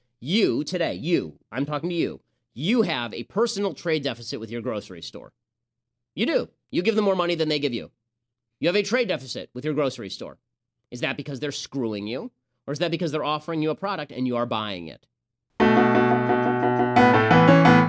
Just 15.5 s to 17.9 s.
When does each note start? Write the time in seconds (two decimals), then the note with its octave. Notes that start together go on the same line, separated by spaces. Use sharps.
15.60 B2 A3
15.77 B2
15.95 B2
16.11 B2
16.29 B2
16.46 B2
16.63 B2
16.79 B2
16.96 A2 B3
17.13 A2 A3
17.31 E3 B3
17.48 E3 C#4
17.65 A2 B3